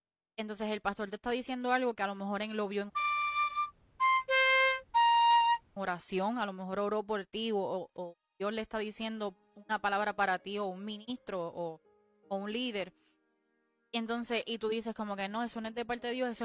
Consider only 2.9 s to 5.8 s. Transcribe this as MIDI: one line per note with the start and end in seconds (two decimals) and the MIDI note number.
2.95 3.63 86
4.00 4.17 84
4.28 4.75 72
4.94 5.53 82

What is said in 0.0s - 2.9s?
Entonces el pastor te está diciendo algo que a lo mejor en, lo vio en